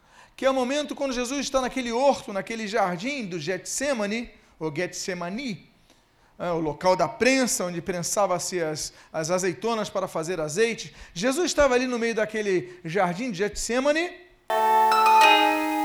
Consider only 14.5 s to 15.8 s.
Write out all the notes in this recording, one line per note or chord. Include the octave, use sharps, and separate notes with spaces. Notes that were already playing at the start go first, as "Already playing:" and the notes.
Already playing: A3 F#4 A4
E6
D#6
D#4 G#4